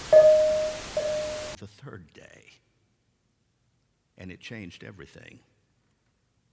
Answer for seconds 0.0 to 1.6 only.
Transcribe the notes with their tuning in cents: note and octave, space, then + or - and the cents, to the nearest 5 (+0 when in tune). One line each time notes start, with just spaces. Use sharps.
D#5 -10
D#5 -35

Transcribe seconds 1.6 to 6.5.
the third day, and it changed everything